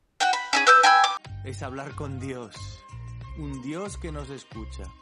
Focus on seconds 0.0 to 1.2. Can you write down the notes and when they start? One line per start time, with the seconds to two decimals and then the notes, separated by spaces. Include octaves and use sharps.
0.20 F#4 F#5 G5
0.33 B5
0.53 C#4 E4 G#4
0.67 B4 E6 G6
0.83 G5 G#5 B5 E6
1.04 D6